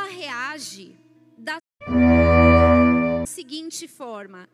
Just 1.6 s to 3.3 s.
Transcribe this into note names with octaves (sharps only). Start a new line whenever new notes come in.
E2 D5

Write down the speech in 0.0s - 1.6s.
reage da